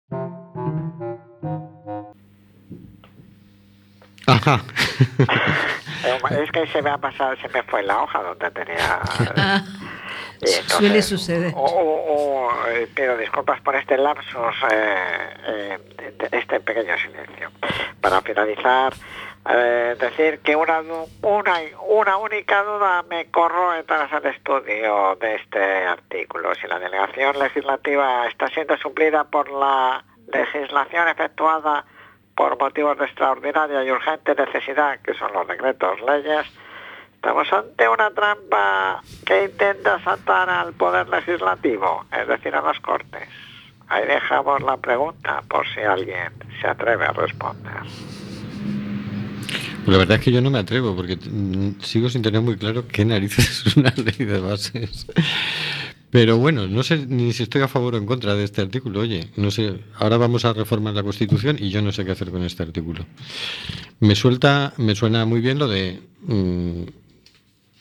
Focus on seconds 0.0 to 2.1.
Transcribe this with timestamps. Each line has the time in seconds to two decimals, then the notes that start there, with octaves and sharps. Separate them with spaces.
0.11 C3 F3
0.55 B2 E3
0.66 D#3
0.77 E3
0.99 A#2
1.43 G#2 D#3
1.86 G#2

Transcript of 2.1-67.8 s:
Ajá. es que se me ha pasado, se me fue la hoja donde tenía... Suele suceder. O, eh, pido disculpas por este lapsus, eh, eh, este pequeño silencio. Para finalizar, eh, decir que una, una, una única duda me corroe tras el estudio de este artículo. Si la delegación legislativa está siendo suplida por la legislación efectuada por motivos de extraordinaria y urgente necesidad, que son los decretos leyes, estamos ante una trampa que intenta saltar al poder legislativo, es decir, a las Cortes. Ahí dejamos la pregunta por si alguien se atreve a responder. La verdad es que yo no me atrevo porque mm, sigo sin tener muy claro qué narices es una ley de bases. Pero bueno, no sé ni si estoy a favor o en contra de este artículo. Oye, no sé, ahora vamos a reformar la Constitución y yo no sé qué hacer con este artículo. Me suelta, me suena muy bien lo de mm,